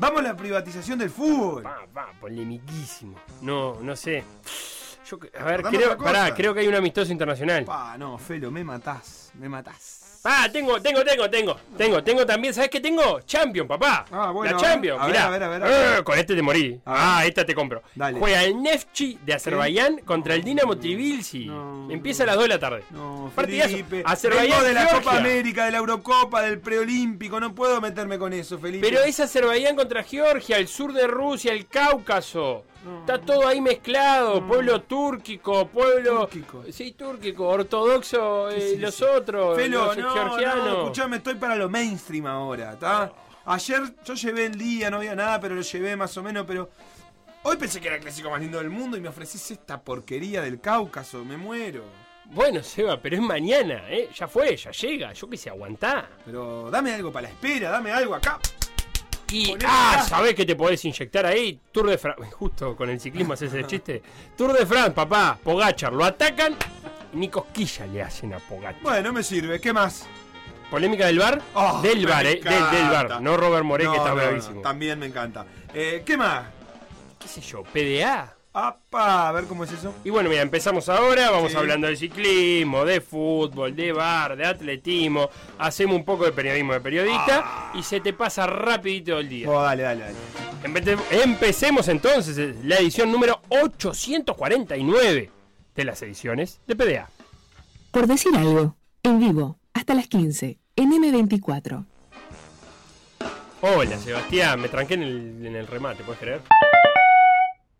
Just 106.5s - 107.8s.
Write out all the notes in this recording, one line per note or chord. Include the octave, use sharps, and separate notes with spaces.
A5
D5
F5
D5
F#5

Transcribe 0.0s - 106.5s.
Vamos la privatización del fútbol. Va, va, polemiquísimo. No, no sé. Yo, a ver, creo, pará, creo que hay un amistoso internacional. Pa, no, Felo, me matás. Me matás. Ah, tengo, tengo, tengo, tengo. Tengo, tengo también, ¿sabes qué tengo? Champion, papá. Ah, bueno, La Champion, a ver, mirá. a ver, a ver, a ver. Eh, con este te morí. Ah, esta te compro. Dale. Juega el Neftchi de Azerbaiyán contra el Dinamo Tbilisi. No, Empieza a las 2 de la tarde. No. Felipe. Azerbaiyán, de la Georgia. Copa América, de la Eurocopa, del preolímpico. No puedo meterme con eso, Felipe. Pero es Azerbaiyán contra Georgia, el sur de Rusia, el Cáucaso. Está todo ahí mezclado. Pueblo túrquico, pueblo. Túrquico. Sí, túrquico, ortodoxo, ¿Qué eh, los otros, Felo, los no, georgianos. no, escuchame, estoy para lo mainstream ahora, ¿está? Ayer yo llevé el día, no había nada, pero lo llevé más o menos, pero... Hoy pensé que era el clásico más lindo del mundo y me ofrecís esta porquería del Cáucaso, me muero. Bueno, Seba, pero es mañana, ¿eh? Ya fue, ya llega. Yo qué sé, aguantá. Pero dame algo para la espera, dame algo acá. Y, ah, acá. ¿sabés que te podés inyectar ahí? Tour de France. Justo con el ciclismo haces ese chiste. Tour de France, papá. Pogachar. Lo atacan y ni cosquilla le hacen a Pogachar. Bueno, me sirve, ¿qué más? Polémica del bar. Oh, del bar, eh. Del, del bar. No Robert Moré, que está no, bravísimo. no, también me encanta. Eh, ¿Qué más? ¿Qué sé yo? PDA. Apa, a ver cómo es eso. Y bueno, mira, empezamos ahora, vamos Sí. hablando de ciclismo, de fútbol, de bar, de atletismo, hacemos un poco de periodismo de periodista Ah. y se te pasa rapidito el día. Oh, dale, dale, dale. Empecemos entonces eh, la edición número 849 de las ediciones de PDA. Por decir algo, en vivo, hasta las 15, en M24. Hola Sebastián, me tranqué en el, en el remate, ¿puedes creer?